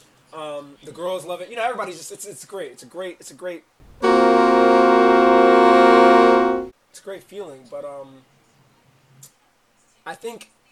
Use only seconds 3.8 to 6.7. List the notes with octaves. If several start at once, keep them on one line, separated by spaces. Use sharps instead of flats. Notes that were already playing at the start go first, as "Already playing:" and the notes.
A#3 C4 F4 F#4 A#4 C5